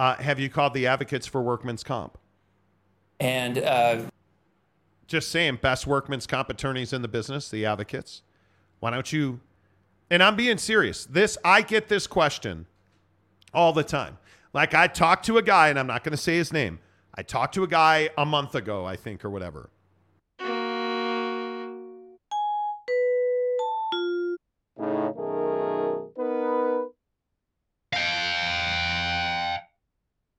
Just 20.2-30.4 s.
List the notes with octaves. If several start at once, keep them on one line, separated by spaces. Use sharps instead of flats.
A#3 F#4
G#5
B4
A5
F4
A2 C#3 D#4
B1 F#2 D#3 A3 G#4 A#4
B3 D#4 A#4 B4
F5 G5